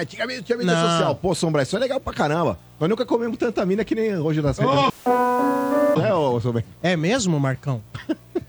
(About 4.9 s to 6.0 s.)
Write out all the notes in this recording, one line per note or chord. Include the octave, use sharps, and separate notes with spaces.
B3
C#4
D4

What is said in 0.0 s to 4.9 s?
Antigamente tinha mídia Não. social. Pô, Sombra, isso é legal pra caramba. Nós nunca comemos tanta mina que nem hoje das redes, Oh!